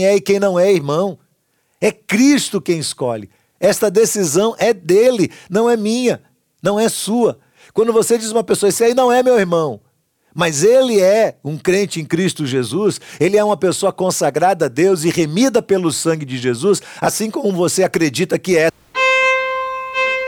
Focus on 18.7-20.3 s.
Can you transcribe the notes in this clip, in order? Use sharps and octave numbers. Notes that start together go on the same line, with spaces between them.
C5
C5